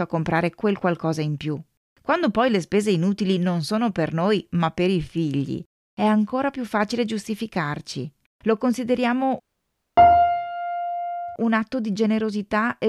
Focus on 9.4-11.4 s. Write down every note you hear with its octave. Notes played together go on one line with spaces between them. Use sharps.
F5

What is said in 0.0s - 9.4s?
a comprare quel qualcosa in più. Quando poi le spese inutili non sono per noi, ma per i figli, è ancora più facile giustificarci. Lo consideriamo